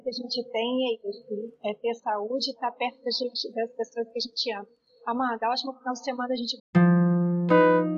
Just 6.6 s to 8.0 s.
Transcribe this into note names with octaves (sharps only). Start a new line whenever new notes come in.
F3
D#4 B4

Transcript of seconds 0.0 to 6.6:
que a gente tem é é ter saúde e estar perto da gente, das pessoas que a gente ama. Amanda, ótimo final de semana, a gente